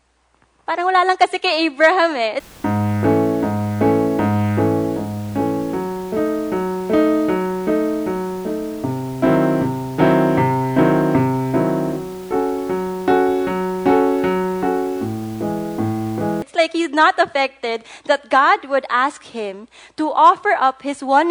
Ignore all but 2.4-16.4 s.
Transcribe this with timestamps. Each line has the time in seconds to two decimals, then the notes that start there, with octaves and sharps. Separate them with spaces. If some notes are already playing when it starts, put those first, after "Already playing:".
2.64 G#2
3.03 E3 A3 C#4
3.42 G#2
3.81 E3 A3 C#4
4.19 G#2
4.57 E3 A3 C#4
4.96 G#2
5.36 E3 A3 C#4
5.73 F#3
6.12 A3 D#4
6.52 F#3
6.90 A3 D#4
7.28 F#3
7.67 A3 D#4
8.06 F#3
8.45 A3 D#4
8.84 C3
9.22 D#3 F#3 C4 E4
9.61 C3
9.98 D#3 F#3 C4 E4
10.37 C3
10.76 D#3 F#3 C4 E4
11.15 C3
11.54 D#3 F#3 C4 E4
11.92 F#3
12.31 C#4 F#4 A4
12.69 F#3
13.08 C#4 F#4 A4
13.47 F#3
13.86 C#4 F#4 A4
14.24 F#3
14.63 C#4 F#4 A4
15.01 A2
15.41 E3 G#3
15.78 A2
16.18 E3 G#3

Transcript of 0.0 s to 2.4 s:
Parang wala lang kasi kay Abraham eh.